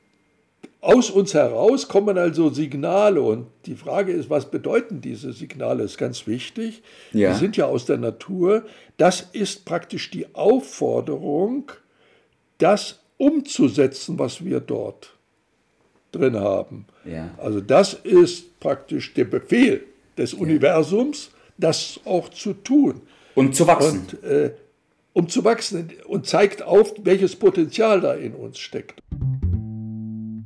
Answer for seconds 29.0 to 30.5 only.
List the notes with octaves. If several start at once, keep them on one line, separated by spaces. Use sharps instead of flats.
D3
C3
F2
A2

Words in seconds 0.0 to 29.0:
aus uns heraus kommen also Signale und die Frage ist, was bedeuten diese Signale, ist ganz wichtig. Ja. Die sind ja aus der Natur. Das ist praktisch die Aufforderung, das umzusetzen, was wir dort drin haben. Ja. Also das ist praktisch der Befehl des ja. Universums, das auch zu tun. Und zu wachsen. Und, äh, um zu wachsen und zeigt auf, welches Potenzial da in uns steckt.